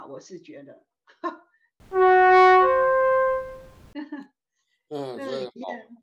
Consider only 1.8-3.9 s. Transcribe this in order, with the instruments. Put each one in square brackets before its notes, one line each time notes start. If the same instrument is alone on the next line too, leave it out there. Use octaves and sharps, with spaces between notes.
[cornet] F#4
C5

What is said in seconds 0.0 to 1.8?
我是觉得，